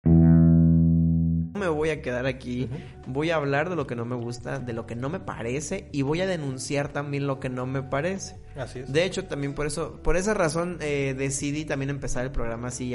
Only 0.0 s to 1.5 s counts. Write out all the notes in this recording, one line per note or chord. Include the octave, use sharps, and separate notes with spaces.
E2